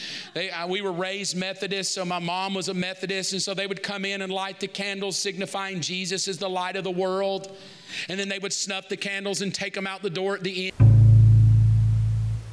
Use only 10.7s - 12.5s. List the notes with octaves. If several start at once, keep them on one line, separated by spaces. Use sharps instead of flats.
A1 A2 C#3